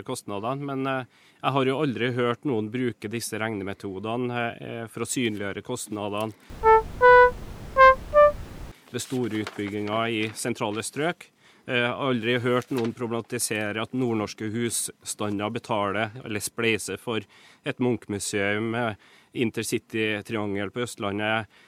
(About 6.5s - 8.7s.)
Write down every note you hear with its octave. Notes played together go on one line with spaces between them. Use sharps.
A4
B4
C5
D5